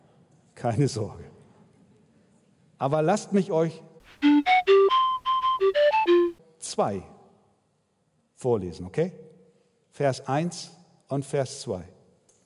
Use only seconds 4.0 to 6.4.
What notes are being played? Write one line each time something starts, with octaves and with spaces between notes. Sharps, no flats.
D4
F#5
G4
C6
C6
C6
G4
D5
A5
F4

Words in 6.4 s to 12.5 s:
zwei vorlesen, okay? Vers 1 und Vers 2.